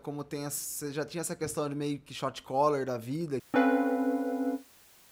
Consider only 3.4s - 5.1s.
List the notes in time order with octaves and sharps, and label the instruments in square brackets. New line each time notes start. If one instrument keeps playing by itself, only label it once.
[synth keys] C4 C#4 A4 B4 F5